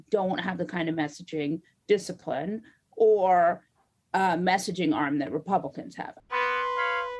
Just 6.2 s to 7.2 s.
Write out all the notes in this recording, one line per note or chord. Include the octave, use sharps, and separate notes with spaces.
A#3 B3 B4 C6
C#5 F5 B5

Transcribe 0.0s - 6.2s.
don't have the kind of messaging discipline or uh, messaging arm that Republicans have.